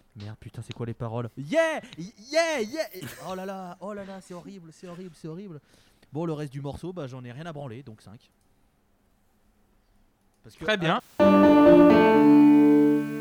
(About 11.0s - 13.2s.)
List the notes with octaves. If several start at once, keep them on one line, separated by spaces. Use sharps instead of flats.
G2 D4
D3 D4
F3 D4
A3
D3